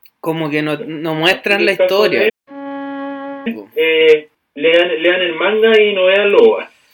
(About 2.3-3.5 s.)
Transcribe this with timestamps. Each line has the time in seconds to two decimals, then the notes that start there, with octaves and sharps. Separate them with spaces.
2.53 C#4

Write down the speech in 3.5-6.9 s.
po. eh, lean, lean el manga y no vean.